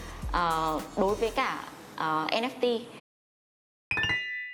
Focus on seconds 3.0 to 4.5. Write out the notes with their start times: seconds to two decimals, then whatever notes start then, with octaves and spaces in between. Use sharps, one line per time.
3.91 D#7
3.97 A6
4.03 F7
4.09 B6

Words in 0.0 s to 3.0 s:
uh, đối với cả uh, NFT